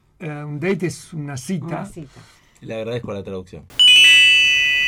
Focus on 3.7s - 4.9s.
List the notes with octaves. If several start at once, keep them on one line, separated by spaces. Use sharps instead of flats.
F#7
D#7
E7
B6